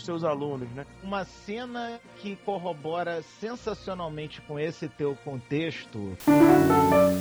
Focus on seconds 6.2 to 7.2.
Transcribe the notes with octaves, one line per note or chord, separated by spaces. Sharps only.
D3 D4
E4
F#4
F#2
A4
F#3
D5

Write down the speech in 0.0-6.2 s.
seus alunos, né? Uma cena que corrobora sensacionalmente com esse teu contexto,